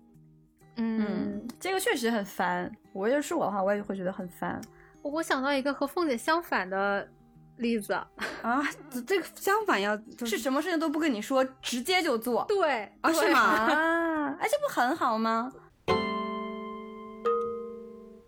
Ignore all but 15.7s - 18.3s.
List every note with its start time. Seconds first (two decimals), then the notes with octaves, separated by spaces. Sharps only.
15.88 F2 G3 A3 F#4 A4 C6 C7 G7
17.25 A#4 D#6